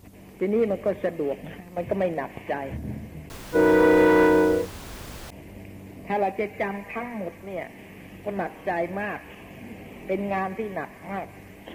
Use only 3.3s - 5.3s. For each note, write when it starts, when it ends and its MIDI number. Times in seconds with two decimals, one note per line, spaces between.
3.54 4.61 42
3.54 4.61 63
3.54 4.61 71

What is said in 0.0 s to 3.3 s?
ทีนี้มันก็สะดวกมันก็ไม่หนักใจ